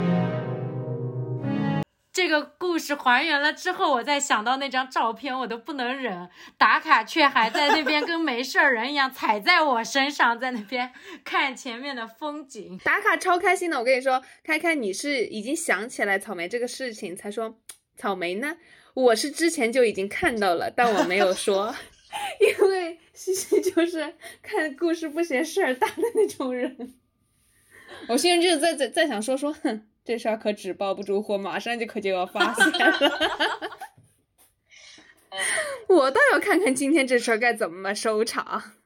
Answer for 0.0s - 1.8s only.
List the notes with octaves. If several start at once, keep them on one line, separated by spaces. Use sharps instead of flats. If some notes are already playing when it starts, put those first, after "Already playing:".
Already playing: C3 D#3 F3 G#3 C4 D#4 F#4
B2
C3
G#2 D3 D#3 G#3 C#4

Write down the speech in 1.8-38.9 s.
这个故事还原了之后，我再想到那张照片，我都不能忍。打卡却还在那边跟没事人一样踩在我身上，在那边看前面的风景。打卡超开心的，我跟你说，开开你是已经想起来草莓这个事情才说草莓呢？我是之前就已经看到了，但我没有说，因为西西就是看故事不嫌事儿大的那种人。我现在就是在在在想说说，哼。这事儿可纸包不住火，马上就可就要发现了。我倒要看看今天这事儿该怎么收场。